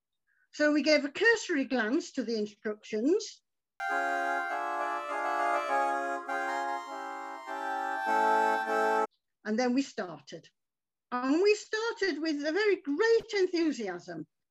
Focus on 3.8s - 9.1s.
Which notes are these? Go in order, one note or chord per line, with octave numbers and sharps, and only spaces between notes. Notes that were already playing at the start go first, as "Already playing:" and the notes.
Already playing: F5 G5
C#4 F4 G#4
D4 F4 G#4 E5 F#5
D5 E5
D4 F4 G#4 D#5 F5
E5 F#5
D#5 F5
D5 E5
C#4 F4 G#4 C#5 D#5
C#4 F4 G#4 F5 G5
A#5 C6
A#5 C6
C#4 E4 G4
C#4 E4 G4 G5 A5
A3 C#4 E4 A4
A3 C#4 E4 A4 G5 A5